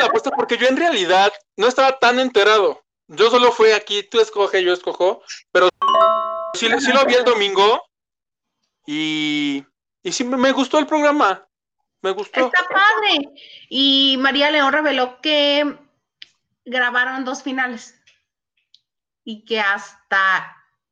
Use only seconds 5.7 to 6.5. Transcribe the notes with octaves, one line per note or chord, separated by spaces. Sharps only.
C#6
C6
E5
E6